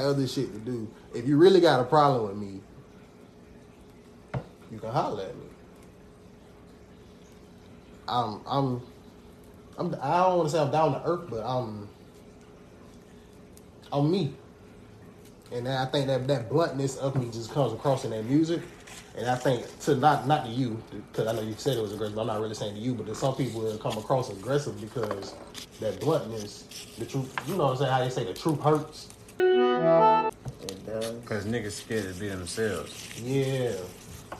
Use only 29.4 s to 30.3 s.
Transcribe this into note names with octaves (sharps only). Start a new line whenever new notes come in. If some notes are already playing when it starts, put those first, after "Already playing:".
Already playing: F#4
B3
E3
A4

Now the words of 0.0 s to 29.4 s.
other shit to do. If you really got a problem with me, you can holler at me. I'm, I'm, I'm. I don't want to say I'm down to earth, but I'm, I'm me. And I think that that bluntness of me just comes across in that music. And I think to not not to you, because I know you said it was aggressive. But I'm not really saying to you, but to some people it'll come across aggressive because that bluntness, the truth. You know what I'm saying? How they say the truth hurts.